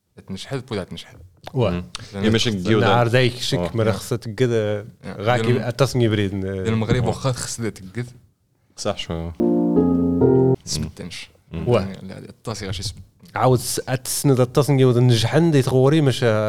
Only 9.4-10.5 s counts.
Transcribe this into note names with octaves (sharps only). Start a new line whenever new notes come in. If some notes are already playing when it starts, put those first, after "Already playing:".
Already playing: F3 A#3 D4
F2 G#4
C3 F3 A#4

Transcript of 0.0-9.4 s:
تنشحذ بودا تنشحذ. واه يا ماشي الجودة نهار دايك شك. مرة خصها ديال- غاكي التصميم بريد. ديال المغرب واخا خصها تقد. صح شو.